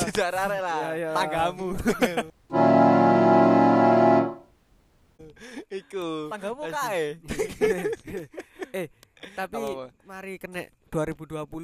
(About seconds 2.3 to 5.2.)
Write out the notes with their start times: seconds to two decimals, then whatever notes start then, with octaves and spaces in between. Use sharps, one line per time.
2.52 A#2 D#3 F#3 C#4 E4 F4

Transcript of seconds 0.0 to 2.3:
dudu arek-arek lah. Iya, iya. Tanggamu.